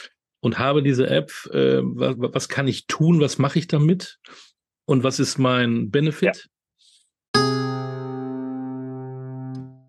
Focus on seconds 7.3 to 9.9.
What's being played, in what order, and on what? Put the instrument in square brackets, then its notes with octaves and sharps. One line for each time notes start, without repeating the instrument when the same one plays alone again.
[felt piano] C3 [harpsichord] G#4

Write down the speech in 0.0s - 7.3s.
und habe diese App. Äh, was, was, kann ich tun? Was mache ich damit? Und was ist mein Benefit?